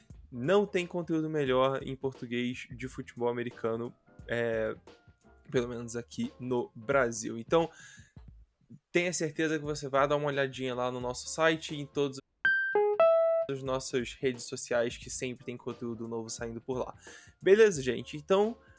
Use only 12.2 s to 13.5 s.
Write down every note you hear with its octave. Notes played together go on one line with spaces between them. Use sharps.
G6
G#4
E5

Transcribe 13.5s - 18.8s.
as nossas redes sociais que sempre tem conteúdo novo saindo por lá. Beleza, gente? Então,